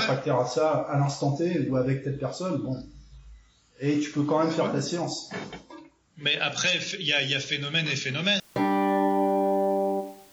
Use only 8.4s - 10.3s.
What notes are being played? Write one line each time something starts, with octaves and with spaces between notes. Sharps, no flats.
G3 D4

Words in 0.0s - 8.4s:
réfractaires à ça à l'instant T ou avec telle personne. Bon. Et tu peux quand même faire ta séance. Mais après, il y a, il y a phénomène et phénomène.